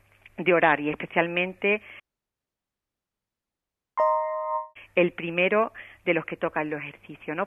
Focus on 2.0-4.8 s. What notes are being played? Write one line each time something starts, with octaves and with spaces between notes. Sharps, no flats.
D#5 A#5 C6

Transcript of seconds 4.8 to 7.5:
el primero de los que tocan los ejercicios, ¿no?